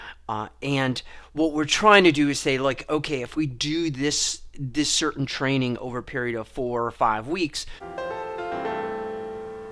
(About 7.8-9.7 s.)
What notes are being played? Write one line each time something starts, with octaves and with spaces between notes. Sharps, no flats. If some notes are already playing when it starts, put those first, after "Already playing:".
Already playing: F2 E3 F4 G4
C5
A4
F4
G2 E3 C4
A3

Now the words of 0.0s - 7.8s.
Uh, and what we're trying to do is say, like, okay, if we do this this certain training over a period of four or five weeks,